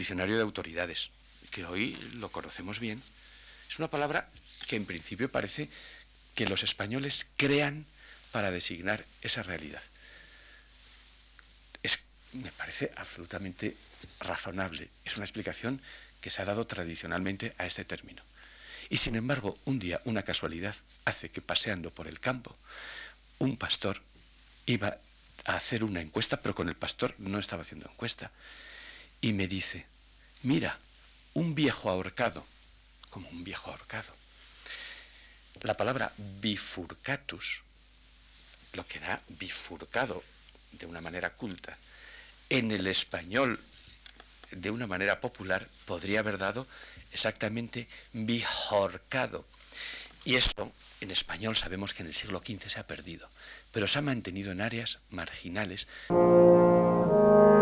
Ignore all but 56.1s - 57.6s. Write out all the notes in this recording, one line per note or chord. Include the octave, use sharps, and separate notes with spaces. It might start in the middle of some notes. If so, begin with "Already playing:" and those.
Already playing: A#1 G#2 F3
D#2 D#3 G#3